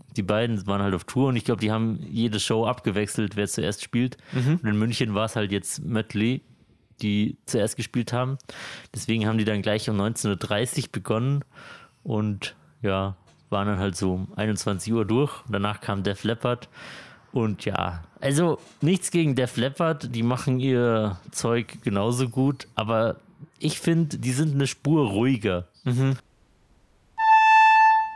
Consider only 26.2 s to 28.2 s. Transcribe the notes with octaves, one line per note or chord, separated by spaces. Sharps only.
A5